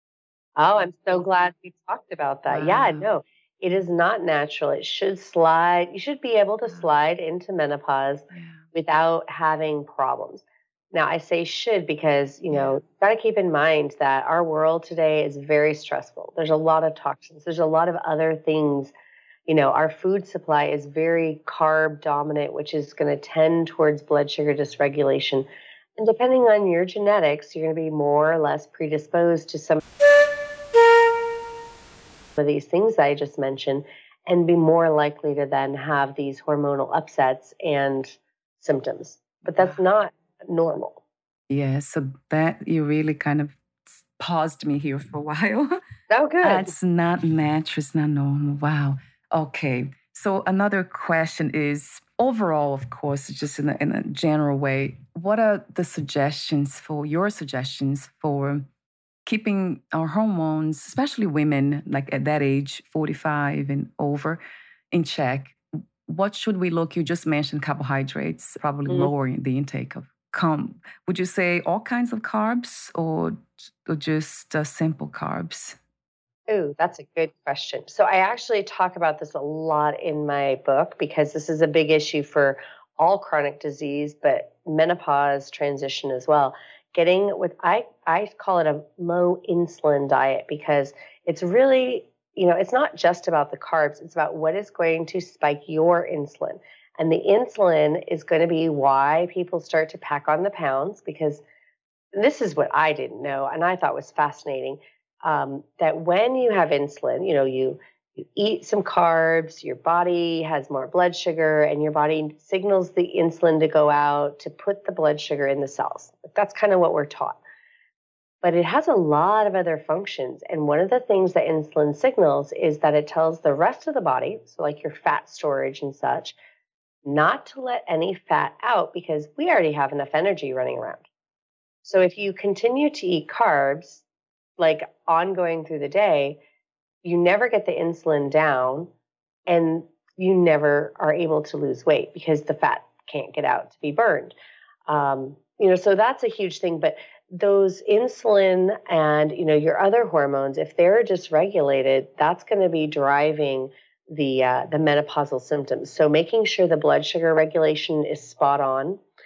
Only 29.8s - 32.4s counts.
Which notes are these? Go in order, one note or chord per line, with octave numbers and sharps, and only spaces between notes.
D5
A#4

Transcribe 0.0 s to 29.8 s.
Oh, I'm so glad we talked about that. Wow. Yeah, no, it is not natural. It should slide. You should be able to slide into menopause yeah. without having problems. Now, I say should because, you know, got to keep in mind that our world today is very stressful. There's a lot of toxins, there's a lot of other things you know, our food supply is very carb dominant, which is going to tend towards blood sugar dysregulation. And depending on your genetics, you're going to be more or less predisposed to some